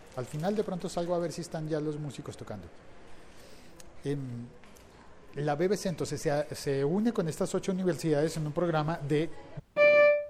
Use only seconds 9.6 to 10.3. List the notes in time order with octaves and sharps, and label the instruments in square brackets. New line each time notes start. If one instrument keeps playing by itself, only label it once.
[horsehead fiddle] D5